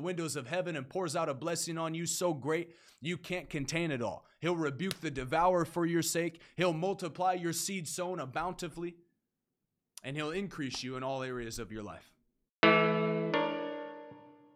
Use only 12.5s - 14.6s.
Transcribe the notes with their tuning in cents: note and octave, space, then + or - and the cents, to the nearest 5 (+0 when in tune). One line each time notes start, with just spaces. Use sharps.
E3 +0 A3 -40
D4 +10 A#4 +15 C#5 +0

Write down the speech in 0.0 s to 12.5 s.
windows of heaven and pours out a blessing on you so great you can't contain it all. He'll rebuke the devourer for your sake, he'll multiply your seed sown bountifully and He'll increase you in all areas of your life.